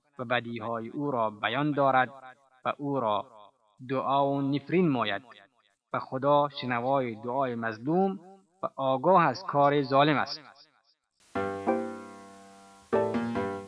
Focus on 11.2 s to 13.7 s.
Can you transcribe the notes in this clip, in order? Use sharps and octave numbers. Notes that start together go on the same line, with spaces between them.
G2 G3
A#3 E4 G4 C5 G5
A2 A3 G4 A#4 D5 A5
A#2 A#3
G2 G3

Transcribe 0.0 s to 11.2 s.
و بدیهای او را بیان دارد و او را دعا و نفرین ماید. و خدا شنوای دعای مظلوم و آگاه از کار ظالم است.